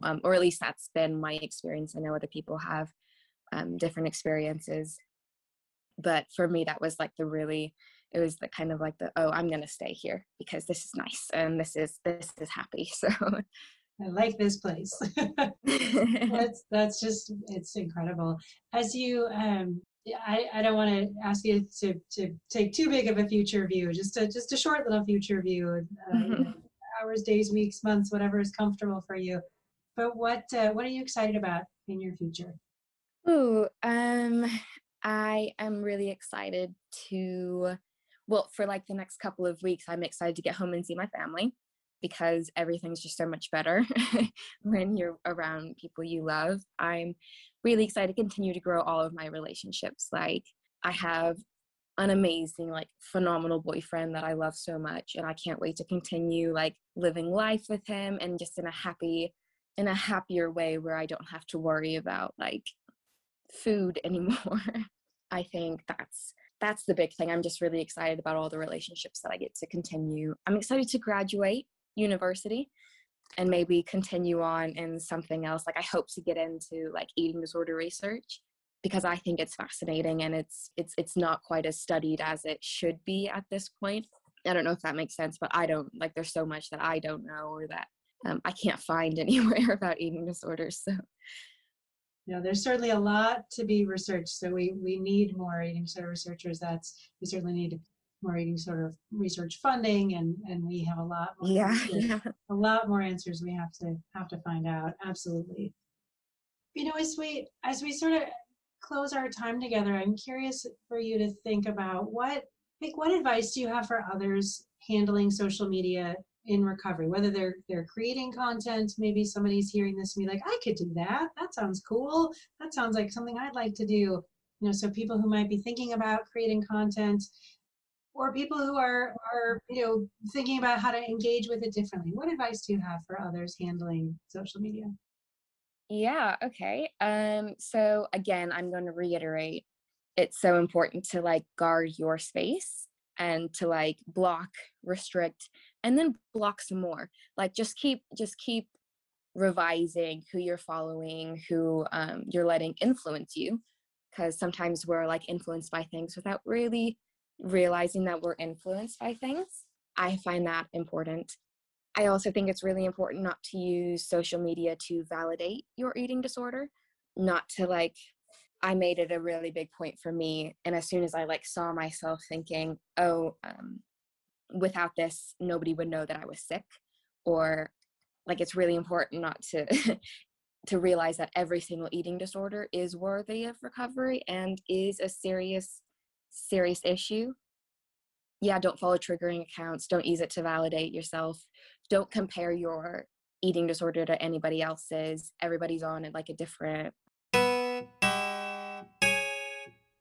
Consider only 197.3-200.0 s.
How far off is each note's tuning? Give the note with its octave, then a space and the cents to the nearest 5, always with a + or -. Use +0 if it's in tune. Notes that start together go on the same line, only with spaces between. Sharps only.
B3 +0 B4 +0 E5 +0
G#3 -45 F#4 +45 E5 +10
G#4 -5 C#5 +0 G#5 +10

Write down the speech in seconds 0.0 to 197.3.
Um, or at least that's been my experience. I know other people have um, different experiences, but for me, that was like the really, it was the kind of like the oh, I'm gonna stay here because this is nice and this is this is happy. So I like this place. that's that's just it's incredible. As you um I, I don't want to ask you to, to take too big of a future view, just a just a short little future view, uh, mm-hmm. Hours, days, weeks, months, whatever is comfortable for you. But what uh, what are you excited about in your future? Oh, um, I am really excited to, well, for like the next couple of weeks, I'm excited to get home and see my family because everything's just so much better when you're around people you love. I'm really excited to continue to grow all of my relationships. Like, I have an amazing, like, phenomenal boyfriend that I love so much, and I can't wait to continue like living life with him and just in a happy, in a happier way where I don't have to worry about like food anymore. I think that's that's the big thing. I'm just really excited about all the relationships that I get to continue. I'm excited to graduate university and maybe continue on in something else like i hope to get into like eating disorder research because i think it's fascinating and it's it's it's not quite as studied as it should be at this point i don't know if that makes sense but i don't like there's so much that i don't know or that um, i can't find anywhere about eating disorders so yeah, there's certainly a lot to be researched. So we we need more eating disorder researchers. That's we certainly need more eating sort of research funding and and we have a lot more yeah, yeah. a lot more answers we have to have to find out absolutely you know as we as we sort of close our time together i'm curious for you to think about what like what advice do you have for others handling social media in recovery? Whether they're they're creating content maybe somebody's hearing this and be like i could do that. That sounds cool. That sounds like something i'd like to do. You know so people who might be thinking about creating content or people who are are you know thinking about how to engage with it differently. What advice do you have for others handling social media yeah okay um so again i'm going to reiterate it's so important to like guard your space and to like block restrict and then block some more like just keep just keep revising who you're following who um, you're letting influence you because sometimes we're like influenced by things without really realizing that we're influenced by things. I find that important. I also think it's really important not to use social media to validate your eating disorder, not to like I made it a really big point for me and as soon as I like saw myself thinking, "Oh, um without this nobody would know that I was sick," or like it's really important not to to realize that every single eating disorder is worthy of recovery and is a serious serious issue, yeah, don't follow triggering accounts. Don't use it to validate yourself. Don't compare your eating disorder to anybody else's. Everybody's on like a different